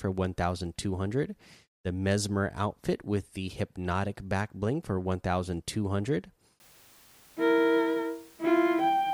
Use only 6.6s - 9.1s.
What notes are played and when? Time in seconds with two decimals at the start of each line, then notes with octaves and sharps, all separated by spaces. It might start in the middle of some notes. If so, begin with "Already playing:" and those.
7.38 E4 A#4
8.41 E4 F4
8.82 G5